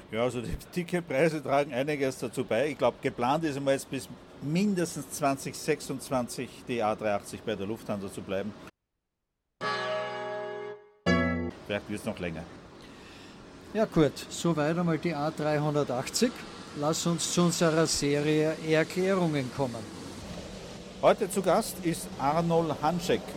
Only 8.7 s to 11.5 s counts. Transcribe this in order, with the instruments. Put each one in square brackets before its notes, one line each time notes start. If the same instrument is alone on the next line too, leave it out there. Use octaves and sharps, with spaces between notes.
[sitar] B2 F#3 G#3
[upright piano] F2 B3 [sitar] C#5 E5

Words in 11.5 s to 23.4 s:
Vielleicht wird es noch länger. Ja gut, soweit einmal die A380. Lass uns zu unserer Serie Erklärungen kommen. Heute zu Gast ist Arnold Hanschek,